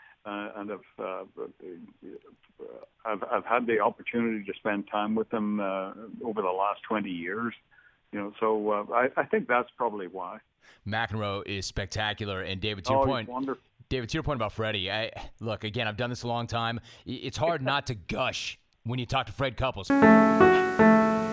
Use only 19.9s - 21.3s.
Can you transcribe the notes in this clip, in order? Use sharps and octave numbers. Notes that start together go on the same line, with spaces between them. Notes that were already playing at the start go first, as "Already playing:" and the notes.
Already playing: C#4
A3
F#4
A3